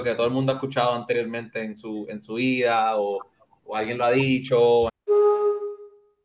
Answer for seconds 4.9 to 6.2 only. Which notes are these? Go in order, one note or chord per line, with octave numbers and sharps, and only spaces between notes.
G#4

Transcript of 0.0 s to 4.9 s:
que todo el mundo ha escuchado anteriormente en su, en su vida o, o alguien lo ha dicho